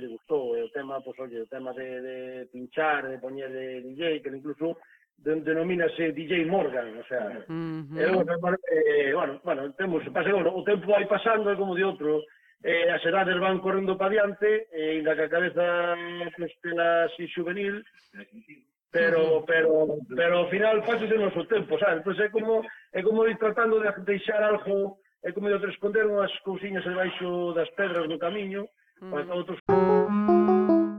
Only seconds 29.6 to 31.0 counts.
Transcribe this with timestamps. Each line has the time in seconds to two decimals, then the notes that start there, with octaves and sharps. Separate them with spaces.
29.68 F#3 G4
29.89 G#4
30.09 G#3
30.28 F4
30.48 F#4
30.69 E4